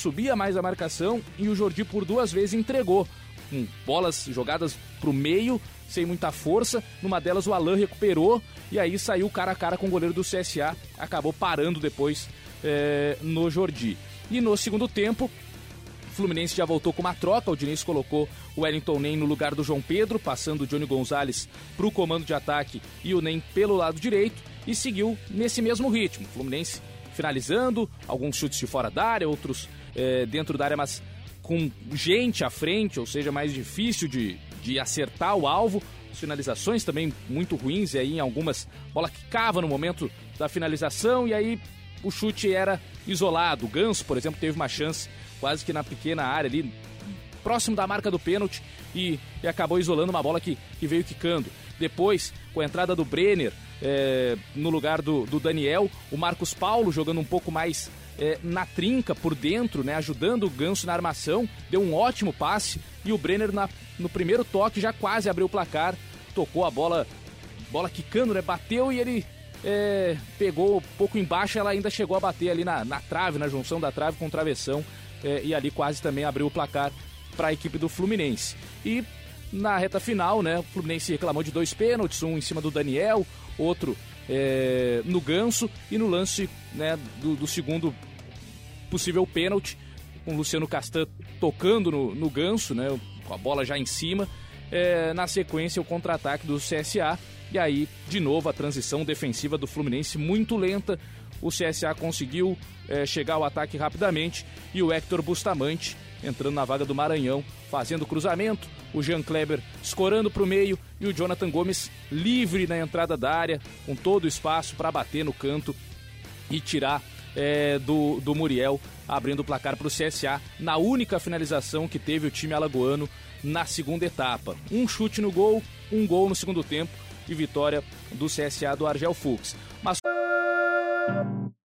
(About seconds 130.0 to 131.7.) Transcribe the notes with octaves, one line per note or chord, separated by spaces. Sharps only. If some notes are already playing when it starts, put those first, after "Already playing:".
F4 D5 F6
A#2 C#3 G3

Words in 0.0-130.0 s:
subia mais a marcação e o Jordi por duas vezes entregou. Com bolas jogadas para o meio, sem muita força. Numa delas o Alan recuperou e aí saiu cara a cara com o goleiro do CSA, acabou parando depois é, no Jordi. E no segundo tempo, o Fluminense já voltou com uma troca. O Diniz colocou o Wellington Nem no lugar do João Pedro, passando o Johnny Gonzalez para o comando de ataque e o Nem pelo lado direito. E seguiu nesse mesmo ritmo. Fluminense finalizando, alguns chutes de fora da área, outros é, dentro da área, mas com gente à frente, ou seja, mais difícil de, de acertar o alvo. As finalizações também muito ruins, e aí em algumas bola que cava no momento da finalização, e aí o chute era isolado. O Ganso, por exemplo, teve uma chance quase que na pequena área ali, próximo da marca do pênalti, e, e acabou isolando uma bola que, que veio quicando. Depois, com a entrada do Brenner é, no lugar do, do Daniel, o Marcos Paulo jogando um pouco mais é, na trinca, por dentro, né, ajudando o Ganso na armação, deu um ótimo passe e o Brenner na, no primeiro toque já quase abriu o placar, tocou a bola, bola quicando, né, bateu e ele é, pegou pouco embaixo, ela ainda chegou a bater ali na, na trave, na junção da trave com o travessão é, e ali quase também abriu o placar para a equipe do Fluminense. E na reta final, né, o Fluminense reclamou de dois pênaltis, um em cima do Daniel, outro é, no Ganso e no lance né, do, do segundo possível pênalti, com Luciano Castan tocando no, no ganso, né, com a bola já em cima. É, na sequência, o contra-ataque do CSA. E aí, de novo, a transição defensiva do Fluminense muito lenta. O CSA conseguiu é, chegar ao ataque rapidamente e o Hector Bustamante entrando na vaga do Maranhão, fazendo cruzamento. O Jean Kleber escorando para o meio e o Jonathan Gomes livre na entrada da área, com todo o espaço para bater no canto e tirar é, do, do Muriel, abrindo o placar para o CSA na única finalização que teve o time alagoano na segunda etapa. Um chute no gol, um gol no segundo tempo e vitória do CSA do Argel Fux. Mas